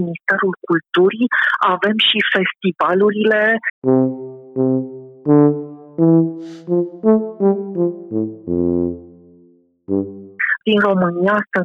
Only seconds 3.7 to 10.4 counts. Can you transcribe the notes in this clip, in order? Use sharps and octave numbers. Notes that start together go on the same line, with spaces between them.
C3
C3
D3
E3
F3
A3
G3
F3
A2
F2
G2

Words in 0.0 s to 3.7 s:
Ministerul Culturii, avem și festivalurile